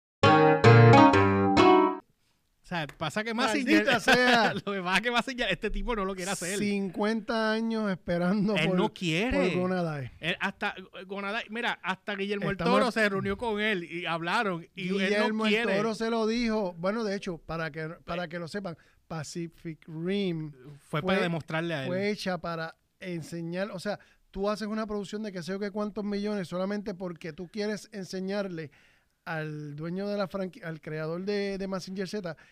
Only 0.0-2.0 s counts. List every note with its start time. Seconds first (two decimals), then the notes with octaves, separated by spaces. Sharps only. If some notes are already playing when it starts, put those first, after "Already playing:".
0.23 D#3 C#4
0.64 A#2 D3
0.93 C#4 D#4
1.13 G2
1.57 D#4 E4 F#4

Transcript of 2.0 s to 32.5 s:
O sea, pasa que Maldita sea. lo que pasa es que Messenger, este tipo no lo quiere hacer. 50 años esperando Él por, no quiere. por Gonadai. Él hasta, mira, hasta Guillermo el Estamos- Toro se reunió con él y hablaron. Y él Guillermo no el. Toro se lo dijo. Bueno, de hecho, para que, para que lo sepan, Pacific Rim fue, para demostrarle a él. fue hecha para enseñar, o sea, tú haces una producción de que sé yo que cuántos millones solamente porque tú quieres enseñarle al dueño de la franquicia, al creador de, de Massinger Z,